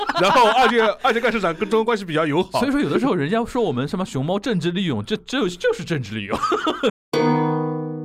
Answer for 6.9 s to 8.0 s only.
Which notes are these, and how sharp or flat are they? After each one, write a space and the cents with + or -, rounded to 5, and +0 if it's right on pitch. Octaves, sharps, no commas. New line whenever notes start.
D#3 +0 B3 +0 C#6 +45